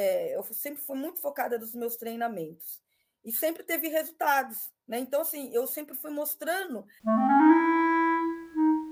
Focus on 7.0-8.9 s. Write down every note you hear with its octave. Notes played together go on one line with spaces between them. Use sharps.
A3
C4
C#4
D#4
E4
D#4